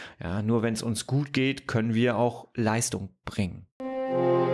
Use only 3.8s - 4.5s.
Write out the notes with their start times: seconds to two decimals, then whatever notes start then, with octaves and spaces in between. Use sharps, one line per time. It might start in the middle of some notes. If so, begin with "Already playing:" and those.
Already playing: C4
4.08 C3 F3 G#3